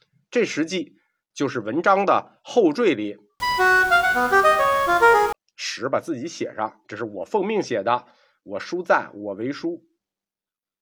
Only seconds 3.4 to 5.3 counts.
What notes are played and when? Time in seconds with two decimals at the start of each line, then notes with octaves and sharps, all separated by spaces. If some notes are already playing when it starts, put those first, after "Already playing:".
3.42 B5
3.59 F#4
3.91 F5
4.03 F#5
4.15 B3
4.32 G4
4.44 D#5
4.59 C#5
4.87 F4
5.01 A#4
5.13 G#4